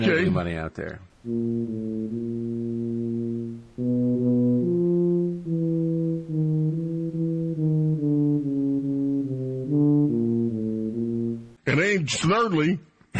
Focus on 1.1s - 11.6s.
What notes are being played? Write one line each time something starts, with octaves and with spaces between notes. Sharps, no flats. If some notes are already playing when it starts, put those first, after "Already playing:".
A#2
A2
A#2
B2
B2
F3
E3
D#3
E3
E3
D#3
D3
C#3
C#3
C3
D3
A#2
A2
A#2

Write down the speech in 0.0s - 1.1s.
Snerdley money out there.